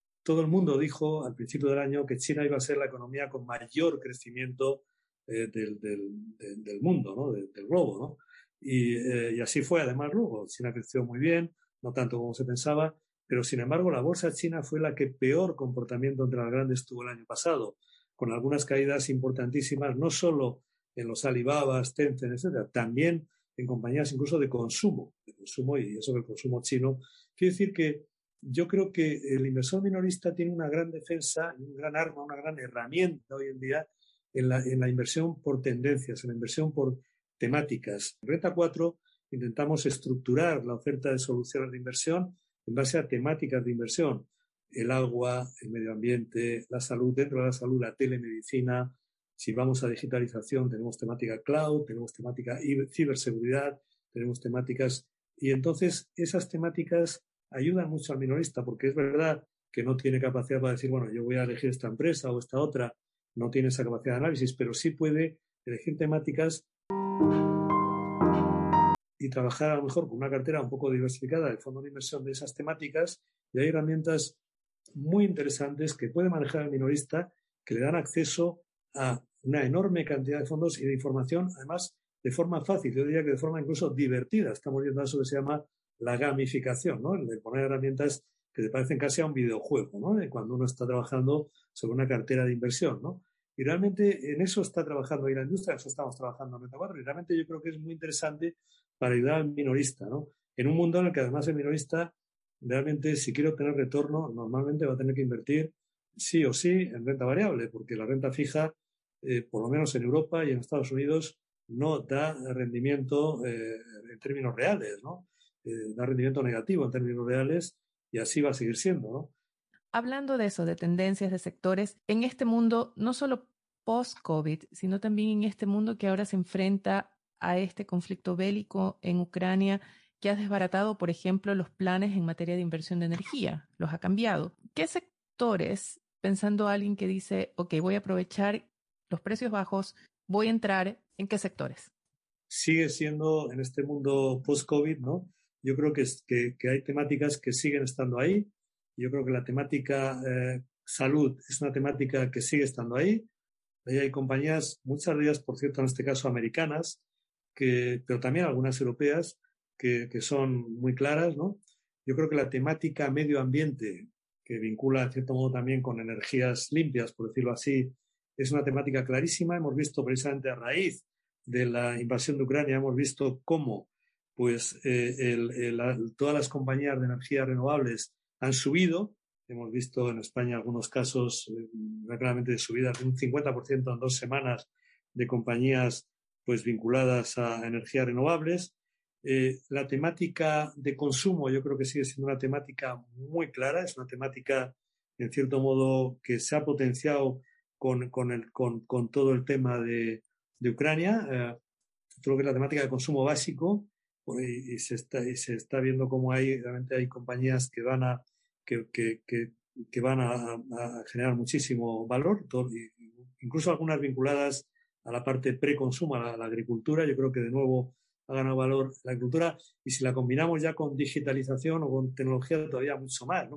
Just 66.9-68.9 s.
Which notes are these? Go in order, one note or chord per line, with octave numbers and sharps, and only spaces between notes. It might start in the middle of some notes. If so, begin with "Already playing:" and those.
Already playing: G3 A#5
G#2 D#3 G3
C6
F2 D#3 G3
A#5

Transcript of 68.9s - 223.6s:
y trabajar a lo mejor con una cartera un poco diversificada de fondo de inversión de esas temáticas y hay herramientas muy interesantes que puede manejar el minorista que le dan acceso a una enorme cantidad de fondos y de información, además de forma fácil, yo diría que de forma incluso divertida. Estamos viendo eso que se llama la gamificación, ¿no? El de poner herramientas que te parecen casi a un videojuego, ¿no? De cuando uno está trabajando sobre una cartera de inversión, ¿no? Y realmente en eso está trabajando ahí la industria, en eso estamos trabajando en Meta 4 y realmente yo creo que es muy interesante para ayudar al minorista, ¿no? En un mundo en el que además el minorista realmente si quiere obtener retorno normalmente va a tener que invertir sí o sí en renta variable, porque la renta fija, eh, por lo menos en Europa y en Estados Unidos, no da rendimiento eh, en términos reales, ¿no? Eh, da rendimiento negativo en términos reales y así va a seguir siendo, ¿no? Hablando de eso, de tendencias, de sectores, en este mundo, no solo post-COVID, sino también en este mundo que ahora se enfrenta a este conflicto bélico en Ucrania, que ha desbaratado, por ejemplo, los planes en materia de inversión de energía, los ha cambiado. ¿Qué sectores, pensando alguien que dice, ok, voy a aprovechar los precios bajos, voy a entrar, ¿en qué sectores? Sigue siendo en este mundo post-COVID, ¿no? Yo creo que, que hay temáticas que siguen estando ahí, yo creo que la temática eh, salud es una temática que sigue estando ahí. Ahí hay compañías, muchas de ellas, por cierto, en este caso americanas, que, pero también algunas europeas, que, que son muy claras, ¿no? Yo creo que la temática medio ambiente, que vincula, en cierto modo, también con energías limpias, por decirlo así, es una temática clarísima. Hemos visto precisamente a raíz de la invasión de Ucrania, hemos visto cómo pues, eh, el, todas las compañías de energías renovables han subido. Hemos visto en España algunos casos eh, claramente de subidas de un 50% en dos semanas de compañías pues vinculadas a energías renovables. Eh, la temática de consumo yo creo que sigue siendo una temática muy clara, es una temática en cierto modo que se ha potenciado con, con, el, con, con todo el tema de, de Ucrania. Eh, creo que es la temática de consumo básico y, y, se, está, y se está viendo cómo hay, realmente hay compañías que van a, que, que, que, van a, generar muchísimo valor, incluso algunas vinculadas a la parte preconsumo, a a la agricultura. Yo creo que de nuevo ha ganado valor la agricultura y si la combinamos ya con digitalización o con tecnología todavía mucho más, ¿no?